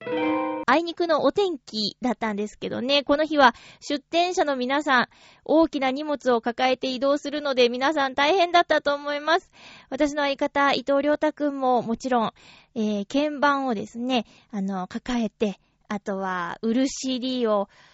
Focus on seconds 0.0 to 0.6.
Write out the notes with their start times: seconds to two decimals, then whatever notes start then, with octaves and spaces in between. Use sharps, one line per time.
0.01 E5
0.06 B4
0.12 D#4
0.17 G5
0.22 C5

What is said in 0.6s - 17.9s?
あいにくのお天気だったんですけどね、この日は出店者の皆さん、大きな荷物を抱えて移動するので皆さん大変だったと思います。私の相方、伊藤良太くんももちろん、えー鍵盤をですね、あの、抱えて、あとは、売る CD を